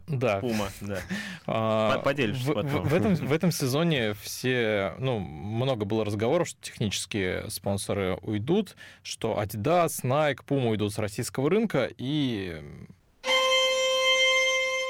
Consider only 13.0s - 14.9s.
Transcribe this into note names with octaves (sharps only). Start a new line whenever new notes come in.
C5 C6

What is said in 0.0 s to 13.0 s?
да. Пума, да. А, Поделишься в, потом. В, в, этом, в этом сезоне все, ну, много было разговоров, что технические спонсоры уйдут, что Adidas, Nike, Puma уйдут с российского рынка, и